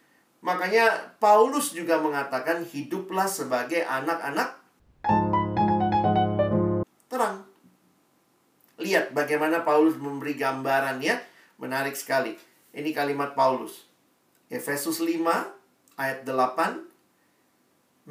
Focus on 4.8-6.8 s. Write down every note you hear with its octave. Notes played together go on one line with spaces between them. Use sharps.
G#5
G#2 F3 G#3 A5
B5
G#2 F3 G#3 G#5
G#5
F#5
G#5
G#2 F3 G#3 F#5
F#5
D5
G#2 F3 G#3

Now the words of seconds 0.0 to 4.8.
Makanya Paulus juga mengatakan hiduplah sebagai anak-anak